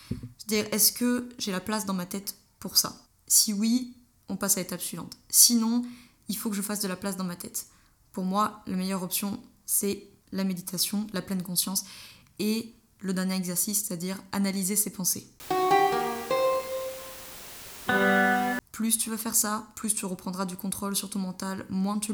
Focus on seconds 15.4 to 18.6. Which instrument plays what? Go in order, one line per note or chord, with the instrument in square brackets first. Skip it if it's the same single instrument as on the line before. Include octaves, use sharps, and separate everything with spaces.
[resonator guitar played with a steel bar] F#4
G4
A#3
C5
[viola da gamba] G3 [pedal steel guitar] B3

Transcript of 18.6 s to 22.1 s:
Plus tu vas faire ça, plus tu reprendras du contrôle sur ton mental, moins tu